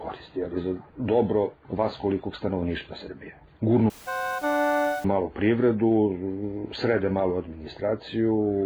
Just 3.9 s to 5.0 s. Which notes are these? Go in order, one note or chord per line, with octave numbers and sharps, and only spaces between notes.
C5 F#5
D4 F#5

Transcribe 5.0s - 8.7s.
malo privredu, srede malo administraciju,